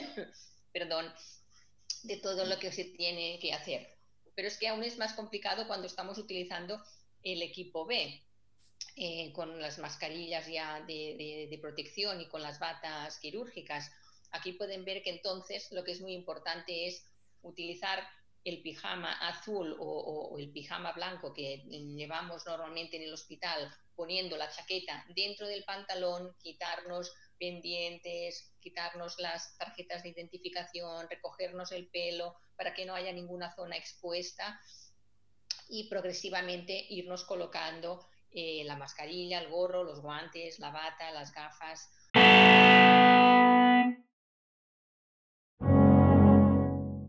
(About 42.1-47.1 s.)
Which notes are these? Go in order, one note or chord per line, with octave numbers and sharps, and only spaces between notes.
B3 A4
F#1 G#3 B3 C#4